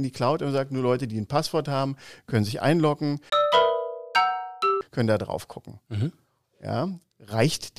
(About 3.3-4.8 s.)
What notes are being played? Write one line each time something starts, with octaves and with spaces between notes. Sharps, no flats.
D5 D#6 E6
A#4 B4 E5 B5 D#6
F#5 A#5 E6 G6
G4 E6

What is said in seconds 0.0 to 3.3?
die Cloud und sagt, nur Leute, die ein Passwort haben, können sich einloggen,